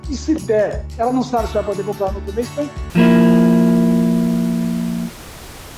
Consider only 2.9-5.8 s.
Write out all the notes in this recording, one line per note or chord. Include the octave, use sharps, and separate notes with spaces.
F3 A#3 E4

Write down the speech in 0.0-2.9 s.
E se der, ela não sabe se vai poder comprar no outro mês, então